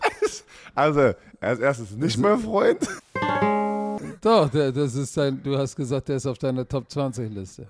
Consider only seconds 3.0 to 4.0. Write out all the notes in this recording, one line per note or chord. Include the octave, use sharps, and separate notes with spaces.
C5
D4
C#4
C#5
G#3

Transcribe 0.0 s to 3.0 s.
Also, als erstes nicht mein Freund.